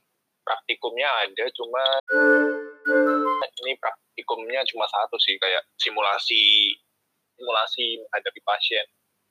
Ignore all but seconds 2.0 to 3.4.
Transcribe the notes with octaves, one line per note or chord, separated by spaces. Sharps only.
D4 A4 C5 F#6
D4 A4 C5 F#6
E6
C6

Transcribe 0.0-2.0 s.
praktikumnya ada cuma